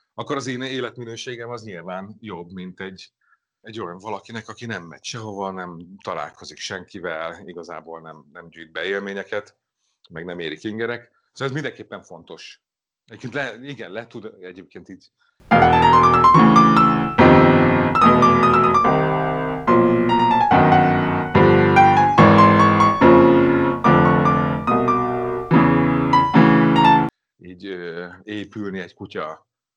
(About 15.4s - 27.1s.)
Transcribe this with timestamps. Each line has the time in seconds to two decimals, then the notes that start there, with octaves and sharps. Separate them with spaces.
15.51 E1 E2 B2 F5
15.62 F#5
15.73 A5
15.82 A#5
15.93 C6
16.03 D6
16.14 E6
16.24 C6
16.34 D2 C#3 E3 C#6
16.56 D6
16.77 E6
17.18 G1 F2 C3 D#3
17.95 E6
18.01 F1 E2 B2 D#6
18.22 D6
18.43 D#6
18.54 E6
18.64 D#6
18.74 D6
18.84 C2 C3 D#3
19.67 B1 A#2 F3 C6
20.09 A#5
20.19 A#5
20.31 A5
20.41 G#5
20.51 G1 F#2 D#3 F#5
20.72 F#5
21.34 G1 G2 D3 F3
21.76 G5
21.97 G#5
22.18 G#1 G#2 E3 C#6
22.38 C6
22.60 C#6
22.80 C#6
23.01 F#1 F2 C#3 F3
23.84 F1 F2 D3 F3 D6
24.05 C#6
24.25 D6
24.67 C2 B2 D#6
24.88 D6
25.51 E2 C#3 E3
26.13 B5
26.34 D2 C#3 E3
26.76 A#5
26.85 A5